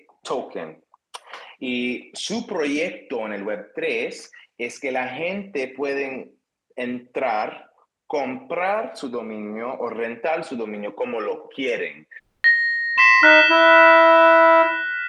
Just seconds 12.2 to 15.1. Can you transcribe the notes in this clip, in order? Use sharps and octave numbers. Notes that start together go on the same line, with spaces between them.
A#6
C6 B6 E7
D#4 F6 F#6 B6
E4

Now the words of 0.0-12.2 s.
token. Y su proyecto en el Web3 es que la gente puede entrar, comprar su dominio o rentar su dominio como lo quieren.